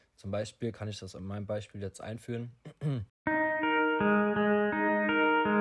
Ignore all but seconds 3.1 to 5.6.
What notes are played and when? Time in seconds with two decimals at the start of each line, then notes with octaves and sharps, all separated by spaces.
3.27 D#4
3.63 A#4
4.00 G#3
4.36 G#3
4.72 D#4
5.09 A#4
5.45 G#3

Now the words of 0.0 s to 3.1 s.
zum Beispiel kann ich das in meinem Beispiel jetzt einführen.